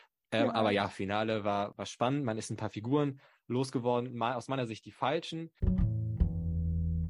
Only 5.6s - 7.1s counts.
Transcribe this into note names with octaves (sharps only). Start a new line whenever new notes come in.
F#2 F#3
E2 A2
F#1 E2